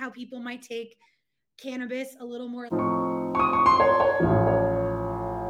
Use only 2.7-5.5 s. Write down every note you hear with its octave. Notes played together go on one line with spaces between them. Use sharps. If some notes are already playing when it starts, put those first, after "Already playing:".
Already playing: A2 F3 C4 D#4
C#6
C#6
D#6
C#6
C6
C#5
C#5
A1 A2 F3
C#5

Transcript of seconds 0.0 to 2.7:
how people might take cannabis a little more